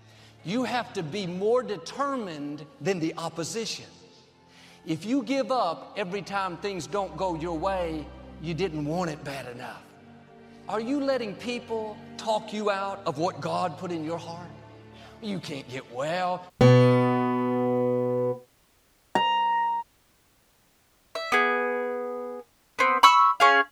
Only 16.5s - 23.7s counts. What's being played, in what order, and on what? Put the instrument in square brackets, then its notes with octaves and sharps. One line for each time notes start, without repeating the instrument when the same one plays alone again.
[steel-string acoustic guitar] B2 B3
[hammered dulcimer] A#5
[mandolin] E5
B3 G#4
B3 C4
B5 C#6 E6
C#4 G#4 F5